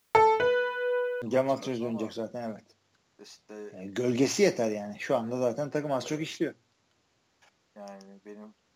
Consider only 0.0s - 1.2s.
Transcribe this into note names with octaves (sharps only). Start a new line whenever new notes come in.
A4
B4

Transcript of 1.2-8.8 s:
Jamal Charles dönecek zaten evet. İşte Yani gölgesi yeter yani. Şu anda zaten takım az çok işliyor. yani benim